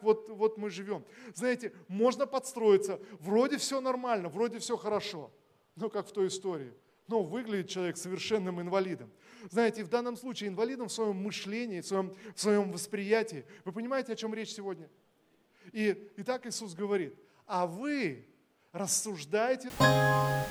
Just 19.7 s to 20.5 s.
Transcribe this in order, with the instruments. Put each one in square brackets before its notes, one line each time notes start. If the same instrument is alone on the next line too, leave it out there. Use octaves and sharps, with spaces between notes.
[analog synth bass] C#3 [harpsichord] C4 D#5 [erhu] G#4 [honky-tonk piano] C6 G#6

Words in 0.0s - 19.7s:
вот, вот мы живем. Знаете, можно подстроиться, вроде все нормально, вроде все хорошо, но как в той истории– но выглядит человек совершенным инвалидом. Знаете, в данном случае инвалидом в своем мышлении, в своем, в своем восприятии. Вы понимаете, о чем речь сегодня? И, и так Иисус говорит, а вы рассуждаете